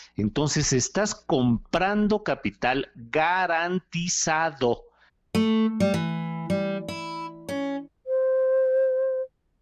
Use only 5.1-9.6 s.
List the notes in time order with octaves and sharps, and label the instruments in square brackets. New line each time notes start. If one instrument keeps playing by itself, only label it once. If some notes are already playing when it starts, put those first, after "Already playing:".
[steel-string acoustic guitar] A3
G3
E3
G3
E4
C#4
[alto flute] C5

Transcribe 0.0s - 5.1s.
Entonces estás comprando capital garantizado,